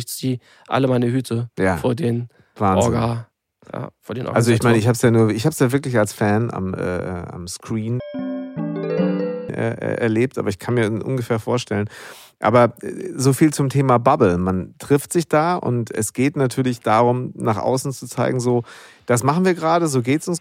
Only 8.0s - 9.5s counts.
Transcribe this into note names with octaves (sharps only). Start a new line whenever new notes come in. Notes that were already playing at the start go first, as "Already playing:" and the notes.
Already playing: D5
G3 C4
E3 A3 D4
G4
A4
B4
F#3 A3 D4 C5
B4